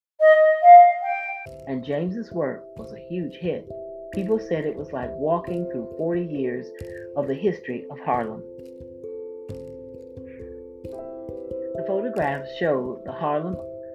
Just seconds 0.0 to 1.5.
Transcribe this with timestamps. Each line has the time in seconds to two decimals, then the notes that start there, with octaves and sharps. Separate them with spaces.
0.20 D#5
0.62 F5
1.02 G5